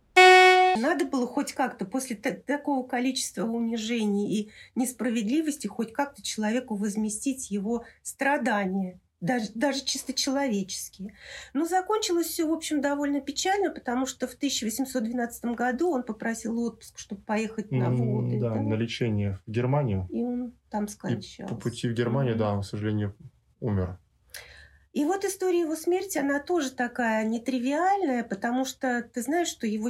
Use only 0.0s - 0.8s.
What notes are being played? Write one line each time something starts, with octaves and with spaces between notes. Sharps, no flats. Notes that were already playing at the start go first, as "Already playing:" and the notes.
F#4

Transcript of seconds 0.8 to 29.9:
Надо было хоть как-то после такого количества унижений и несправедливости хоть как-то человеку возместить его страдания даже, даже чисто человеческие. Но закончилось все, в общем, довольно печально, потому что в 1812 году он попросил отпуск, чтобы поехать на воды. Да, да, на лечение в Германию. И он там скончался. И по пути в Германию, да, он, к сожалению, умер. И вот история его смерти, она тоже такая нетривиальная, потому что ты знаешь, что его